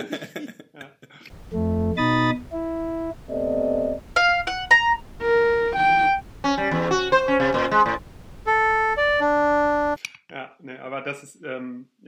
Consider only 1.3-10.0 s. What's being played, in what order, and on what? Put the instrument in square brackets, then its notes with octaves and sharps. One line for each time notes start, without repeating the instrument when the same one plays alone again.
[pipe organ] F2 A3
B2 D#4 B5 D#6 A6
E4
[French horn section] C3 A3 B3 D5 D#5
[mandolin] F5
F#5
A#5
[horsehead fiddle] A#4
G5
[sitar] C#4
G3
E2
F#4
C5
C#4
C3
A#2
G#3
A2
[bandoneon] A4
D5
D4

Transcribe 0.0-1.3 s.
ja,